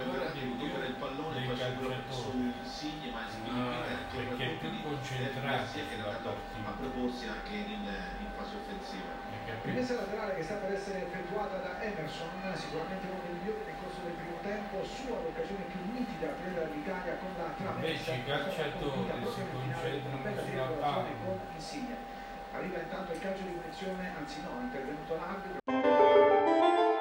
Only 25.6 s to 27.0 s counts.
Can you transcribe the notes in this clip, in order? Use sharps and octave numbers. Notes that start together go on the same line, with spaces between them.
C4 C5
D4 B4
A4
A4
G5
E4
F4
A4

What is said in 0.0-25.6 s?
Verratti di recupera il pallone calciatori. su Insigne ma si Ah, perché è più concentrato che a proporsi anche in, fase offensiva capito? Rimessa laterale che sta per essere effettuata da Emerson, sicuramente uno dei migliori del primo tempo, sua l'occasione più nitida prima dell'Italia con la traversa. Invece i calciatori si concentrano sulla palla. Con Insigne. Arriva intanto il calcio di punizione, anzi no, è intervenuto l'arbitro